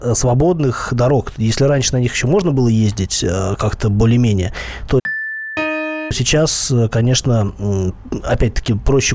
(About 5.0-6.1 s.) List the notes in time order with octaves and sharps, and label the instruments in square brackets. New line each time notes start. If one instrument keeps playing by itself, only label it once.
[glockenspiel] A6
[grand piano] D#4 [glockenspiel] D#7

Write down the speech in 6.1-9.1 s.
сейчас, конечно, опять-таки проще